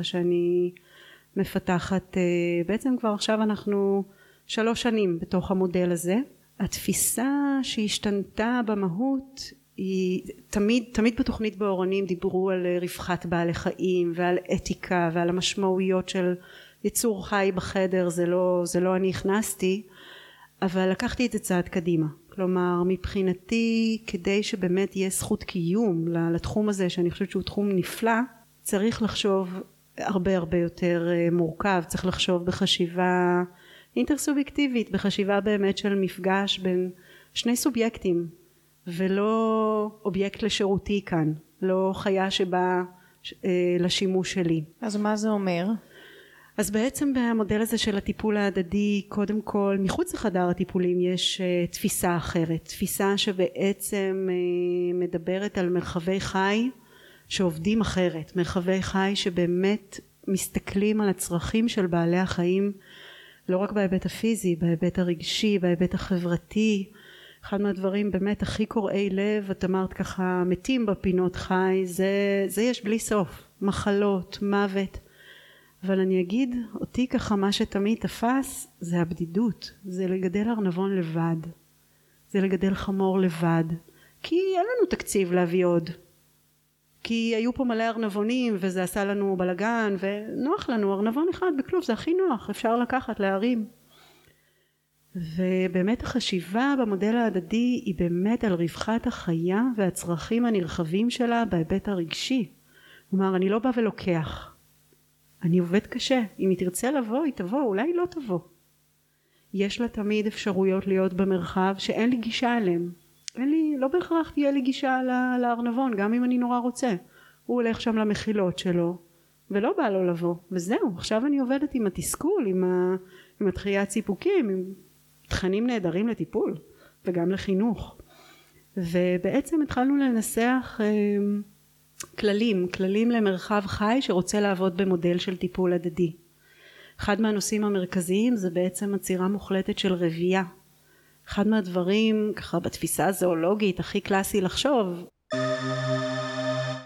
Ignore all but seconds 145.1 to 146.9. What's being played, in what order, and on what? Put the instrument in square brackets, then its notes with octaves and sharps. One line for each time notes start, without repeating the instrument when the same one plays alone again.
[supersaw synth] C3 D#5 A6